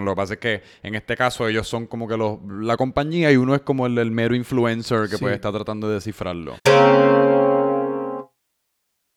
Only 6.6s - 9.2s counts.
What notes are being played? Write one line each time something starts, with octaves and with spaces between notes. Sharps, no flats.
C#3 A#3 C4 C#4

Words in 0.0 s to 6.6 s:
Sí. Lo que pasa es que en este caso ellos son como que los, la compañía y uno es como el, el mero influencer que Sí. pues está tratando de descifrarlo.